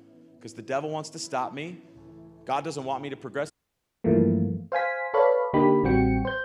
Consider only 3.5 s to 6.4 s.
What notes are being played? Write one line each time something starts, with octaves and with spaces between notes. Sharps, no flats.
G2 E3 F3 A3 A#3
C5 F5 G#5 B6
A4 B4 C#5 D5 F5 B5
D3 A#3 D#4 G4 B5
A1 G3 C4 F#4 G5 C#7
C5 G6